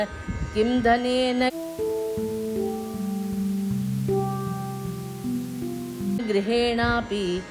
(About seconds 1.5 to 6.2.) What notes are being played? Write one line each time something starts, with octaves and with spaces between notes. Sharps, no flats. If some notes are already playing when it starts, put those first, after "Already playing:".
Already playing: E4
A4
A3
G4
G3
G3
C3
G4
F3
F3
B3
F4
G3